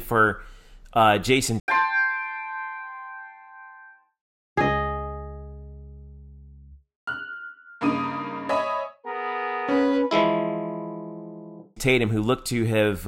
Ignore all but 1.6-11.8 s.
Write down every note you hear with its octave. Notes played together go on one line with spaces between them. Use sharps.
G5 A5 C6
C#2 G#4 D#5
F6 F#6
G2 C#3 A#3 D#4 D#6 D#7
C#5 D#5 E5 G#5 B5 D#6
B3 G#4 A#4
C#4 B4
E3 F3 G#3 E4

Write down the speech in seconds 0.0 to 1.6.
for uh, Jayson